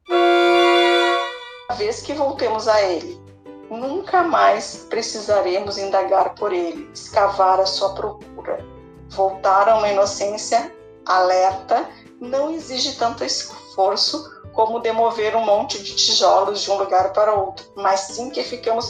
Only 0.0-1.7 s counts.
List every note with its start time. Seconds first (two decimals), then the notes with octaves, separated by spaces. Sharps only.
0.11 F4 B4 C#5 F5 D6